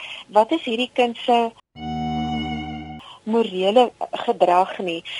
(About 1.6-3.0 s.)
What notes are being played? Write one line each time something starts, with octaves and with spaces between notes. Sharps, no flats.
D#2 F#5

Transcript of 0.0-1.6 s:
Wat is hierdie kind se